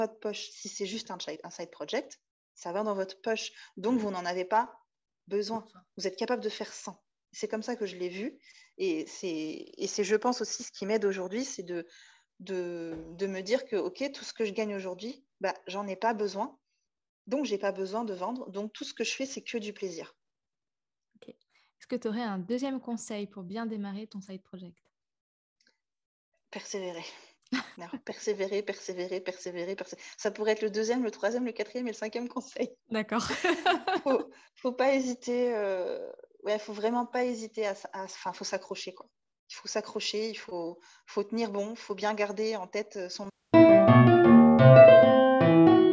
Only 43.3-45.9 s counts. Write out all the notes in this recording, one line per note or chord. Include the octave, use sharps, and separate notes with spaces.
E4
G3
B2
F4
D#2
C3
E5
C5
C4
E3
F#4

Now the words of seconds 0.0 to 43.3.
votre poche. Si c'est juste un, un side project, ça va dans votre poche. Donc, vous n'en avez pas besoin. Vous êtes capable de faire sans. C'est comme ça que je l'ai vu. Et c'est, je pense aussi, ce qui m'aide aujourd'hui, c'est de, de, me dire que, OK, tout ce que je gagne aujourd'hui, bah, j'en ai pas besoin. Donc, j'ai pas besoin de vendre. Donc, tout ce que je fais, c'est que du plaisir. Est-ce que tu aurais un deuxième conseil pour bien démarrer ton side project? Persévérer. persévérer, persévérer, persévérer, persévérer. Ça pourrait être le deuxième, le troisième, le quatrième et le cinquième conseil. D'accord. faut, faut pas hésiter. Euh... Ouais, faut vraiment pas hésiter à. Enfin, faut s'accrocher, quoi il faut s'accrocher, il faut, faut tenir bon, il faut bien garder en tête euh, son